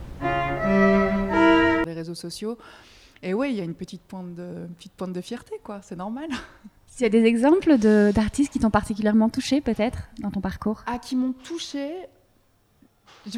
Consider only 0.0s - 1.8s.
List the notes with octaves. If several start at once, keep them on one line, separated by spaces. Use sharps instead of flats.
C#3 F4
G3 E5
E4 A#4